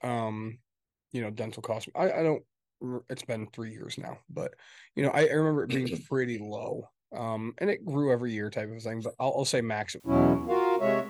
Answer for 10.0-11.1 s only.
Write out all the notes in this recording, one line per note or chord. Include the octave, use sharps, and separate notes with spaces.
E2 B2 F#3 C#4 E4
F4 F#4 A#4 F5
C3 G#3 C#5 E5